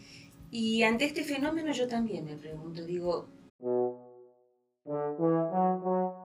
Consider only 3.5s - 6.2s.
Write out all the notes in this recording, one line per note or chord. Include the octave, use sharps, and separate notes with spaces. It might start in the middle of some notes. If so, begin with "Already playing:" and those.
B2
D3
E3
F#3
F#3